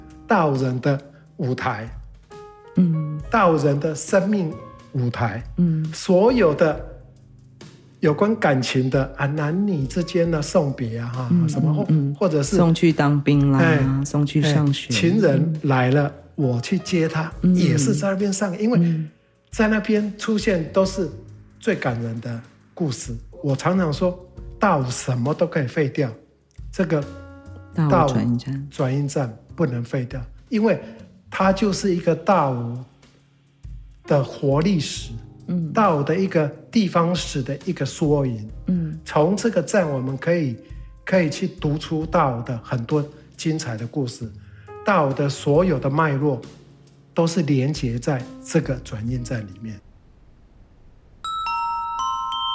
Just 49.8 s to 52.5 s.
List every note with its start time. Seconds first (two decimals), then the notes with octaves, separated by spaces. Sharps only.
51.24 E6
51.46 A#5
51.99 C6
52.32 G7